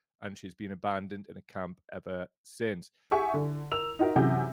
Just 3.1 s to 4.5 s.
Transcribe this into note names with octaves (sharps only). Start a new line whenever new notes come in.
G4 G#4 E5 F#5 G#5 C#6
D3
A#4 E6 F7
D#4 F4 F#4 A#4 E5
F#2 C3 E3 F#4 G#4 G6